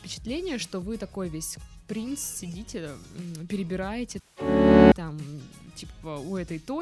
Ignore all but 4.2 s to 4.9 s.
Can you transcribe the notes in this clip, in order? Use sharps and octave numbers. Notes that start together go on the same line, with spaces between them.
D2 D3 F#3 C#4 F#4